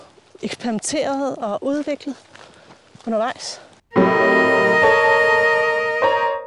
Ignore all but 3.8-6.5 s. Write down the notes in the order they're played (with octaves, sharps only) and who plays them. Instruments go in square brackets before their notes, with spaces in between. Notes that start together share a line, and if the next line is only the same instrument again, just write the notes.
[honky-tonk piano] A2 C3 F#3 [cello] A#4 D#5
[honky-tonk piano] A4 C#5 A5
C5 C#5 A#5